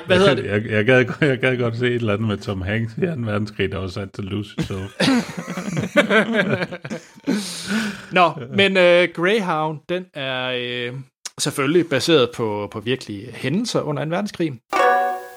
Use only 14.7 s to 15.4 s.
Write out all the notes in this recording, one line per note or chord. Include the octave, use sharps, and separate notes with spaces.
B3 F#4 G4 C#5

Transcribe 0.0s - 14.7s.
hvad hedder det? Jeg, jeg, gad, jeg gad godt se et eller andet med Tom Hanks i 2. verdenskrig, der var sat til Lose Yourself. Nå, men uh, Greyhound, den er uh, selvfølgelig baseret på, på virkelige hændelser under 2. verdenskrig,